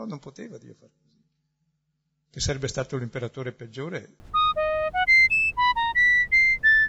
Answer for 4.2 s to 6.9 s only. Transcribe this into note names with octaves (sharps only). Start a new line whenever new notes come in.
D#6
D#5
F#5
C7
E7
B5
A#5
B6
C7
A6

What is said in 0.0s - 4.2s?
non poteva Dio fare così. Che sarebbe stato l'imperatore peggiore